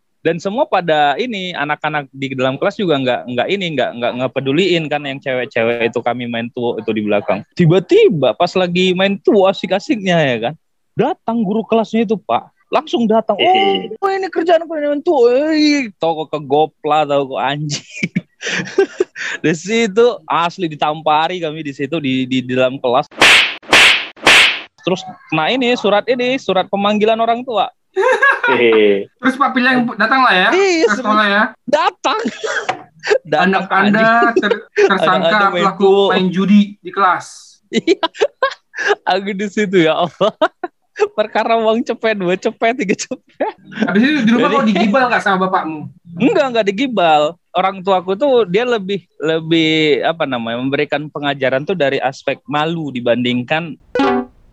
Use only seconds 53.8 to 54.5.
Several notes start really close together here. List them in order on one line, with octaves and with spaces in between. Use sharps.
B4 C#4 G4 B3